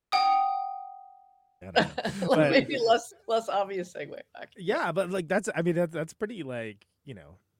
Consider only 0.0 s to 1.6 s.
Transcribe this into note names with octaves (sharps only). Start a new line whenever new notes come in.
F#5 G5 D#6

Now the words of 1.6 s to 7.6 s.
I don't know. But- maybe less less obvious segue. Back. yeah, but like that's I mean that's that's pretty like you know